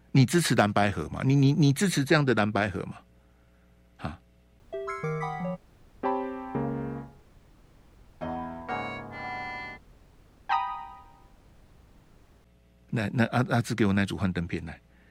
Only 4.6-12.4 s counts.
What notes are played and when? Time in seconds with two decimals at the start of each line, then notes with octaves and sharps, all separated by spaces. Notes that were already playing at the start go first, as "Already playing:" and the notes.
4.73 G4 E5
4.87 C6 E6 F6 G#6 C7 C#7
5.03 D#3 A#4 D6 C#7
5.20 F#5 G5 B5 D6 D#6 B6
5.40 F3 C#5
6.03 C4 G4 C#5 G5 A5 B5
6.54 C#2 C#3 A#3
8.21 E2 E3 F#3 E4 D#5
8.69 G#2 C#3 A#3 C#5 F#5
9.12 B2 G3 D4
10.49 G5 G#5 A#5 B5 D#6